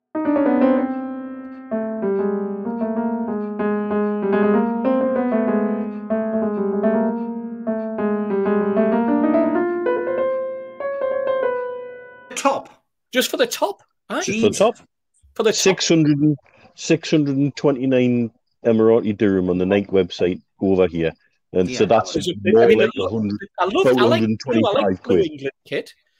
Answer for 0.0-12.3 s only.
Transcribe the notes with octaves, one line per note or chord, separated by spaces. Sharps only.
D#4
D4
C#4
B3
C4
C4
A3
G3
G#3
A#3
A3
A#3
G#3
G#3
G#3
G3
G#3
G#3
A#3
C4
C4
B3
A3
G#3
A3
A3
G#3
G3
G#3
A3
A#3
A3
G#3
G3
G#3
G3
A3
A#3
D4
D#4
E4
E4
F4
B4
B4
C5
C5
C#5
C5
C#5
C5
B4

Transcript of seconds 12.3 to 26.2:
top? Just for the top? Just for the top? For the 600 629 Emirati dirham on the Nike website over here. And yeah, so that's I mean, like I love, I like, I like the England kit.